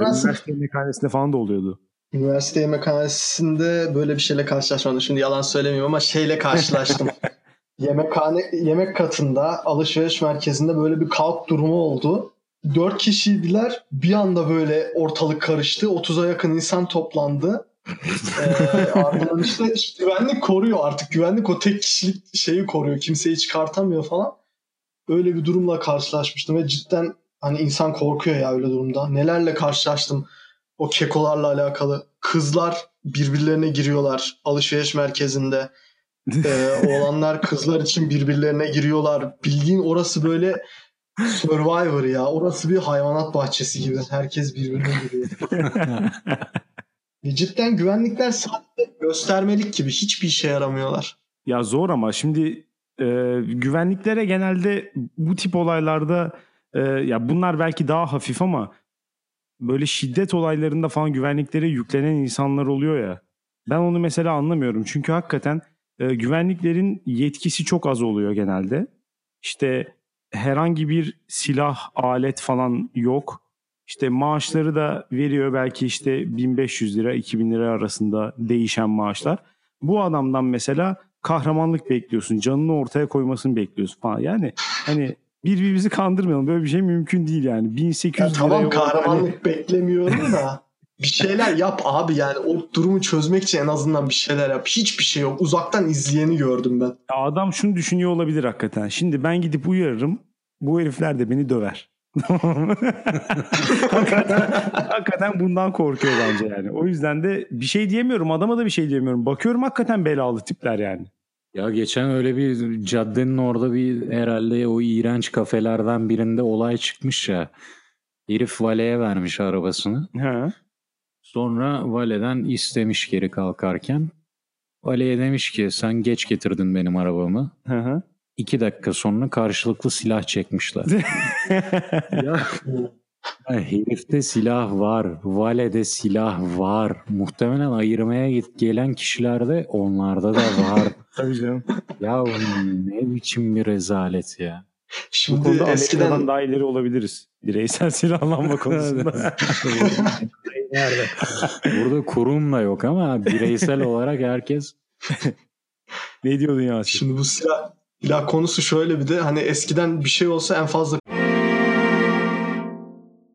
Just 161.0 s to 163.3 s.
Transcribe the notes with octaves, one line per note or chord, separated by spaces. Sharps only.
F3 A3 A#3 C4 G4 A#4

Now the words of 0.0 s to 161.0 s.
diyemezsin. Üniversite yemekhanesinde falan da oluyordu. Üniversite yemekhanesinde böyle bir şeyle karşılaşmadım. Şimdi yalan söylemiyorum ama şeyle karşılaştım. Yemekhane, yemek katında alışveriş merkezinde böyle bir kalk durumu oldu. Dört kişiydiler. Bir anda böyle ortalık karıştı. 30'a yakın insan toplandı. ee, ardından işte, işte güvenlik koruyor artık. Güvenlik o tek kişilik şeyi koruyor. Kimseyi çıkartamıyor falan. Öyle bir durumla karşılaşmıştım ve cidden hani insan korkuyor ya öyle durumda. Nelerle karşılaştım o kekolarla alakalı. Kızlar birbirlerine giriyorlar alışveriş merkezinde. Ee, oğlanlar kızlar için birbirlerine giriyorlar. Bildiğin orası böyle Survivor ya. Orası bir hayvanat bahçesi gibi. Herkes birbirine giriyor. Cidden güvenlikler sadece göstermelik gibi. Hiçbir işe yaramıyorlar. Ya zor ama şimdi e, güvenliklere genelde bu tip olaylarda e, ya bunlar belki daha hafif ama böyle şiddet olaylarında falan güvenliklere yüklenen insanlar oluyor ya. Ben onu mesela anlamıyorum. Çünkü hakikaten e, güvenliklerin yetkisi çok az oluyor genelde. İşte herhangi bir silah, alet falan yok. İşte maaşları da veriyor belki işte 1500 lira 2000 lira arasında değişen maaşlar. Bu adamdan mesela kahramanlık bekliyorsun. Canını ortaya koymasını bekliyorsun falan. Yani hani birbirimizi kandırmayalım. Böyle bir şey mümkün değil yani. 1800 Ya liraya tamam kahramanlık beklemiyorum da bir şeyler yap abi yani o durumu çözmek için en azından bir şeyler yap. Hiçbir şey yok. Uzaktan izleyeni gördüm ben. Ya Adam şunu düşünüyor olabilir hakikaten. Şimdi ben gidip uyarırım. Bu herifler de beni döver. hakikaten, hakikaten bundan korkuyor bence yani. O yüzden de bir şey diyemiyorum. Adama da bir şey diyemiyorum. Bakıyorum hakikaten belalı tipler yani. Ya geçen öyle bir caddenin orada bir herhalde o iğrenç kafelerden birinde olay çıkmış ya. Herif valeye vermiş arabasını. Ha. Sonra valeden istemiş geri kalkarken. Valeye demiş ki sen geç getirdin benim arabamı. Hı hı. İki dakika sonra karşılıklı silah çekmişler. ya Herifte silah var. Vale'de silah var. Muhtemelen ayırmaya git gelen kişilerde onlarda da var. Tabii canım. ya ne biçim bir rezalet ya. Bu Şimdi konuda eskiden daha ileri olabiliriz. Bireysel silahlanma konusunda. Burada kurum da yok ama bireysel olarak herkes ne diyordun Yasin? Şimdi bu silah, silah konusu şöyle bir de hani eskiden bir şey olsa en fazla